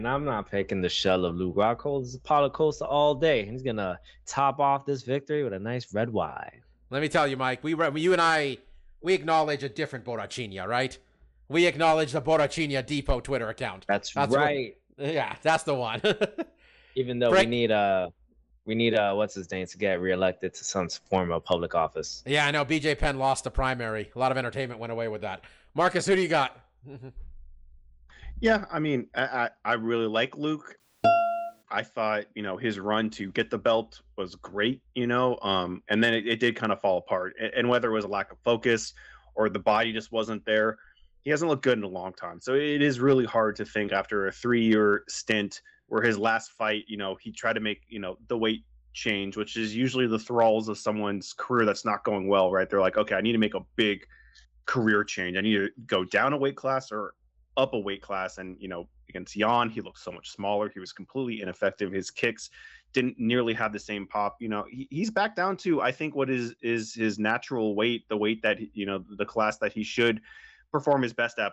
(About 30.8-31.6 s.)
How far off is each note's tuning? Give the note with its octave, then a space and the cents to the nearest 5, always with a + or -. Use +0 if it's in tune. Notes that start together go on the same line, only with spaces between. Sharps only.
F5 -30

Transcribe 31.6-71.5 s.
I thought, you know, his run to get the belt was great, you know, um, and then it, it did kind of fall apart. And, and whether it was a lack of focus or the body just wasn't there, he hasn't looked good in a long time. So it is really hard to think after a three year stint where his last fight, you know, he tried to make, you know, the weight change, which is usually the thralls of someone's career that's not going well, right? They're like, okay, I need to make a big career change. I need to go down a weight class or up a weight class. And, you know, against Jan, he looked so much smaller. He was completely ineffective. His kicks didn't nearly have the same pop. You know, he, he's back down to, I think, what is is his natural weight, the weight that, you know, the class that he should perform his best at.